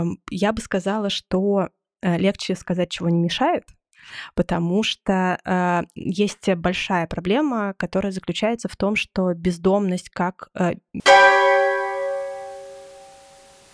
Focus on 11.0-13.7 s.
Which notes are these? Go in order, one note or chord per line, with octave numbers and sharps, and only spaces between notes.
G4 C#5 G5 B5